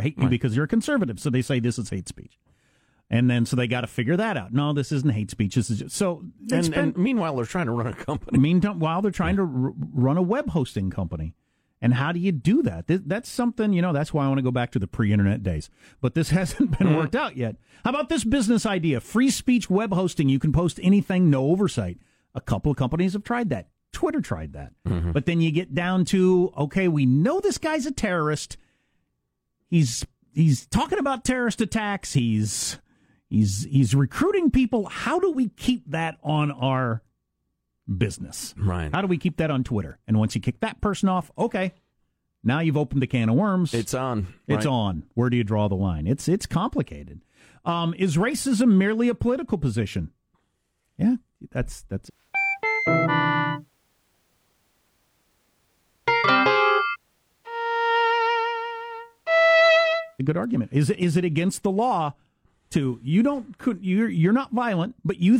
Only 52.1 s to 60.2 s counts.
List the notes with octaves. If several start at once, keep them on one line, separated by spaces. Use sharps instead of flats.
G5 D7
A4 C7
C3 D#3 E3 E5
D4 B5
A#4 C7
G3 C4 D6 F6
G4 G#4 C5
A#4
E5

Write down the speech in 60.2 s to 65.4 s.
a good argument. Is it is it against the law to you don't could you're you're not violent, but you